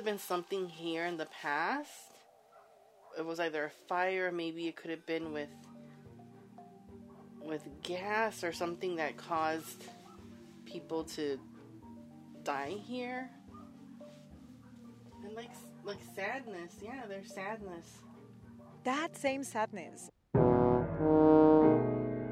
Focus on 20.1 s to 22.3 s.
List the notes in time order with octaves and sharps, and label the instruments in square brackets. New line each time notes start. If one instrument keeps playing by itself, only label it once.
[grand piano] G#1 F#2 E3 [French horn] B2
[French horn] D#3
[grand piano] B2 A3 D#4 G#4